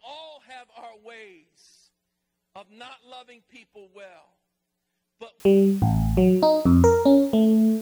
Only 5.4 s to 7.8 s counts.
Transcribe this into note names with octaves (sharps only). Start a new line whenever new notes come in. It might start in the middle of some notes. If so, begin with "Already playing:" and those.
G3
A1
F#3
D#4
F2
A#4
C#4
A3